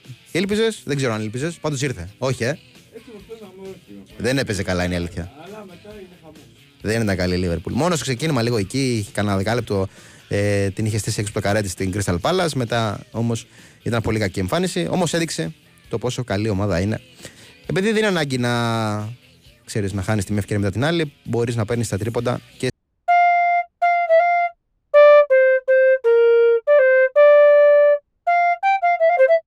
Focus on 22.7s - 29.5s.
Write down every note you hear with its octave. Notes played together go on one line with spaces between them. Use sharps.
F5
F5
E5
F5
D5
C5
C5
A#4
D5
C5
D5
F5
G5
F5
E5
F5
C5
E5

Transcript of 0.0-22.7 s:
Ήλπιζε, δεν ξέρω αν ήλπιζε, πάντως ήρθε. Όχι, ε. Έτσι όπως παίζαμε όχι. Δεν έπαιζε καλά, είναι η αλήθεια. Αλλά μετά είναι χαμός. Δεν ήταν καλή η Liverpool. Μόνο στο ξεκίνημα λίγο εκεί, είχε κανένα δεκάλεπτο, ε, την είχε στήσει έξω από το καρέτη στην Crystal Palace. Μετά όμως ήταν πολύ κακή εμφάνιση. Όμως έδειξε το πόσο καλή ομάδα είναι. Επειδή δεν είναι ανάγκη να, ξέρεις, να χάνεις τη μία ευκαιρία μετά την άλλη, μπορείς να παίρνεις τα τρίποντα και